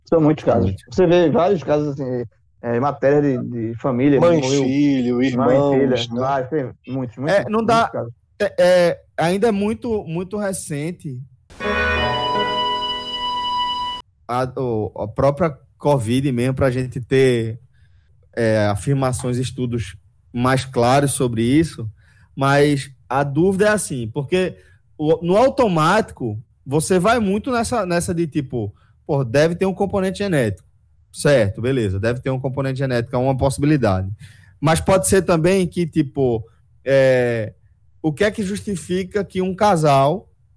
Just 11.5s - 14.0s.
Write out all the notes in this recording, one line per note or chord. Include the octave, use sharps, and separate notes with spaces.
D#2 G#3 B4 C#5 A#6
B2 D3 B5
G#3 B4 F5